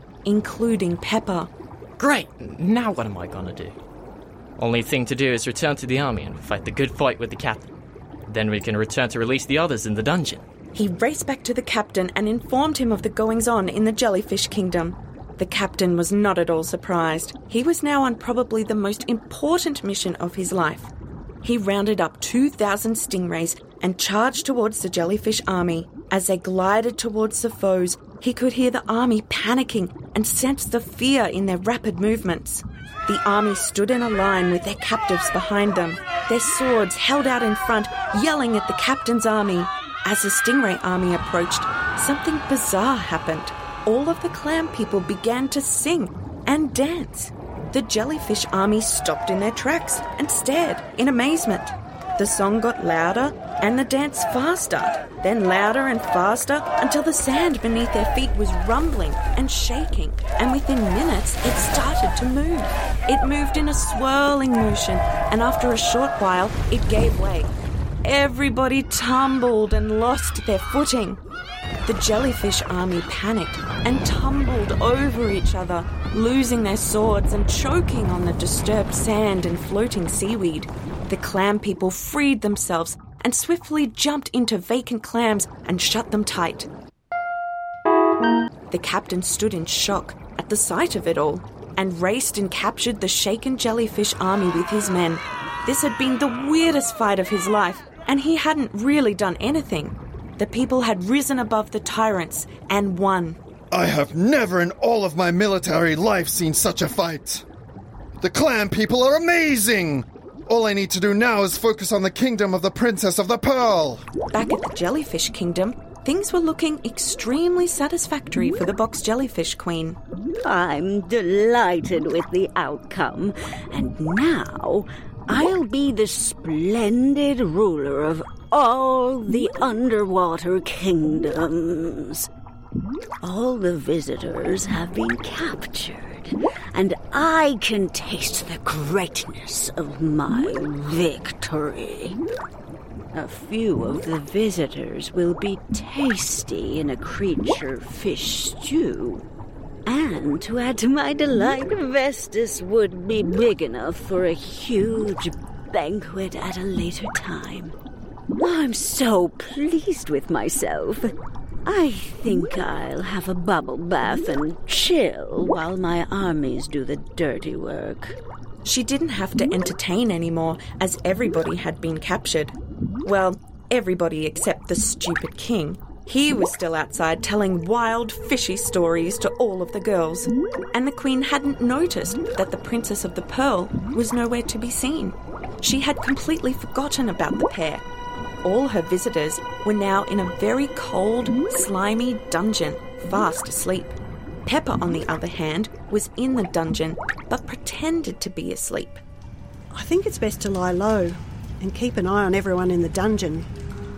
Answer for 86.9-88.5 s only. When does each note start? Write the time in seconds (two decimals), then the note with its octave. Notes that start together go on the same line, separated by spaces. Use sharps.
87.12 F5
87.85 E4 F#4 G#4
88.20 A#3 E4 A#5 G6